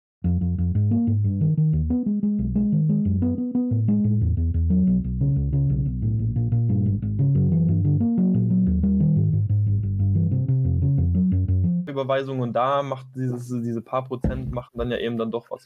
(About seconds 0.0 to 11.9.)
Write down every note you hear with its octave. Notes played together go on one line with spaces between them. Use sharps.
F2
F2
F2
G#2
A#3
G#2
G2
D#3
D#3
D#2
B3
G#3
G#3
B1
G#3
D#3
G#3
F#2
B3
B3
B3
A2
G#3
A2
E2
E2
E2
F#3
B1
B1
C#3
C#2
C#3
B1
B1
A2
A#1
A#2
A#2
G2
G#1
G#1
C#3
F#2
E3
G2
D3
A#3
F#3
A#2
F#3
D#2
G3
D#3
G#2
G#2
G#2
G1
G1
G2
E3
C3
C3
F2
C#3
F2
F#3
F#2
F#2
F3